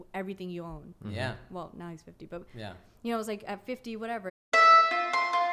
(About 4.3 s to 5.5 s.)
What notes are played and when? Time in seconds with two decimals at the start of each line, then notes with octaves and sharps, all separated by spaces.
4.53 E5
4.91 F4
5.13 C6
5.33 F4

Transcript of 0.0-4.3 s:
everything you own. Mm-hmm. Yeah. Well, now he's 50, but Yeah. you know, it was like at 50, whatever.